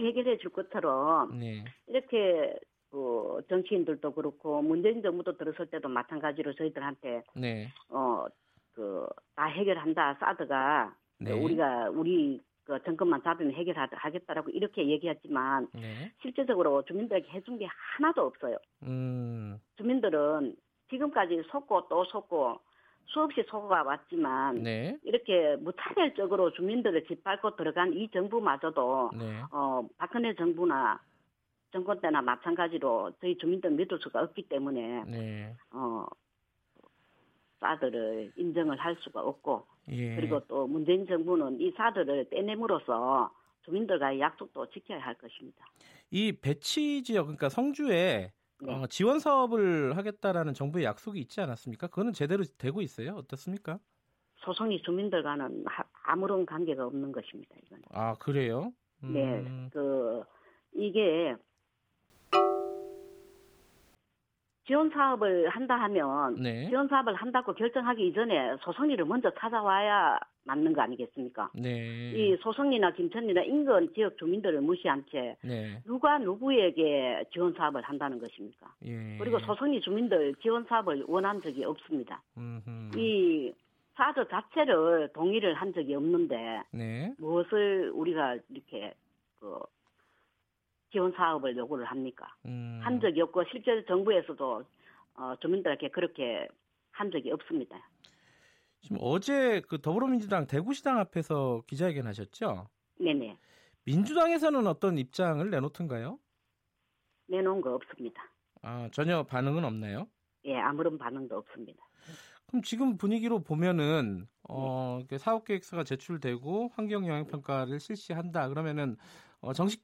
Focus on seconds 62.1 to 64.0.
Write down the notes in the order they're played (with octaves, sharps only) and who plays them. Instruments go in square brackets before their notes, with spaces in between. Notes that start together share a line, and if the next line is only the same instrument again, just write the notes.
[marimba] F4 G4 D5 F#5 C#6